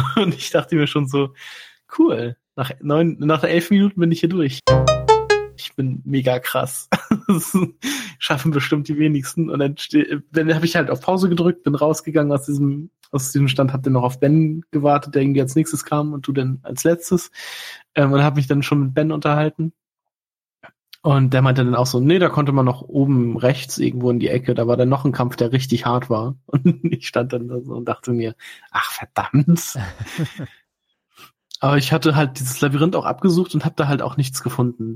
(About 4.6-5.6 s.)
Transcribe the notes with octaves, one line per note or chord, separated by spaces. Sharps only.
C2 C3 D#3 C5 C6
D#5 D#6
A4 A5
G#4 G#5